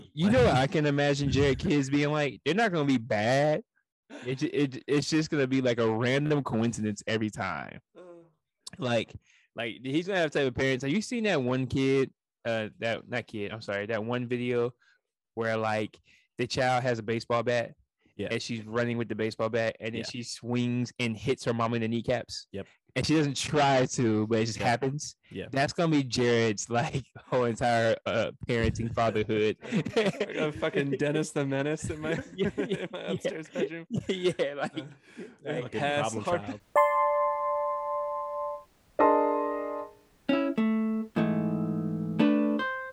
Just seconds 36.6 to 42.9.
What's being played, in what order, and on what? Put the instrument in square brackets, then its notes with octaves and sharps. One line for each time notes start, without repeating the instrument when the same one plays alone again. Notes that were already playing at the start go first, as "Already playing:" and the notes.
[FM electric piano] D5 A5 C6
[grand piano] D4 G#4 A#4 D#5 A5 C6
[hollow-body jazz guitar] C#4 E4
A3
G#2 E3 A3
A3 D4 B4
C5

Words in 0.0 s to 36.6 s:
You, you know what I can imagine Jared kids being like? They're not gonna be bad. It, it, it's just gonna be like a random coincidence every time. Uh, like like he's gonna have type of parents. Have you seen that one kid? Uh, that not kid. I'm sorry. That one video where like the child has a baseball bat. Yeah. And she's running with the baseball bat, and then Yeah. she swings and hits her mom in the kneecaps. Yep. And she doesn't try to, but it just Yeah. happens. Yeah. That's gonna be Jared's like whole entire uh, parenting fatherhood. I got fucking Dennis the Menace in my, Yeah, in my yeah. upstairs bedroom. yeah, like, Uh, like, Like pass, problem hard child.